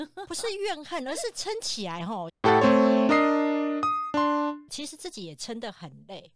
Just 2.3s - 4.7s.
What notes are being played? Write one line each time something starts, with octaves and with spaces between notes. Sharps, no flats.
A2 G4 A4 F#5 A6
A3 C4 C5 C#5
D4 A#4 D#5 D#6 C7
D#6
D4 C6